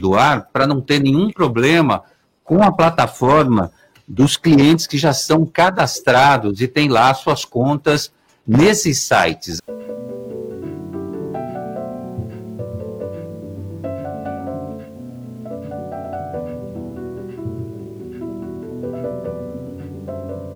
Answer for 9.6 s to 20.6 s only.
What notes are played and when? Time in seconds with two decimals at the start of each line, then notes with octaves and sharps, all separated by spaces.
9.68 A3 B4 D5
9.82 A3
9.89 B4 D5
9.95 B2
10.09 B2 G4 B4
10.24 A3
10.30 F#4 A4
10.37 A3
10.51 F#2 F#4
10.62 D3 E4
10.72 F#4
10.78 F#3
10.92 F#2 E4 G4
11.07 F#2
11.13 F#4 A4
11.21 D3
11.34 B2 E5 G5
11.48 F#3
11.55 D5 F#5
11.62 A3
11.76 B2 C5 E5
11.89 B2
12.03 F#3
12.17 A2
12.32 F#3
12.45 A3
12.58 A2 B4 D5
12.73 A2
12.80 A4 C5
12.87 F#3
13.00 G2 B4 D5
13.15 E3
13.29 A3
13.42 G2
13.57 G2
13.70 E3
13.84 F#2 C5 E5
13.98 D3
14.04 D5 F#5
14.11 A3
14.25 F#2 D5 F#5
14.38 F#2 D5
14.47 C5 E5
14.53 D3
14.67 A3
14.81 A3
14.95 B2
15.09 B2
15.22 A3
15.36 A3
15.45 E5
15.50 F#2 B4 D5
15.64 D3
15.71 D5 F#5
15.78 F#3
15.92 F#2 E5 G5
16.04 F#2 E5
16.12 D5 F#5
16.20 D3
16.33 E2 B4 D5
16.48 B2
16.61 G3
16.75 E2 E4
16.89 E2
16.96 F#4
17.03 B2
17.17 G3 F#4
17.31 G3
17.37 E4
17.45 A2
17.58 A2 E4
17.72 G3
17.79 F#4
17.87 G3
18.00 E2 F#4
18.14 B2
18.21 E4
18.28 G3
18.42 E2 F#4
18.55 E2
18.62 F#4 A4
18.69 B2
18.83 E2 G4 B4
18.93 C3 E5
19.04 B4 D5
19.11 F#3
19.24 E2 B4 D5
19.38 E2
19.52 C3
19.66 F#2
19.80 D3
19.94 G3
20.08 F#2 C5 E5
20.22 F#2
20.29 B4 D5
20.35 D3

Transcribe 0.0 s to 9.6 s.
do ar para não ter nenhum problema com a plataforma dos clientes que já são cadastrados e têm lá suas contas nesses sites,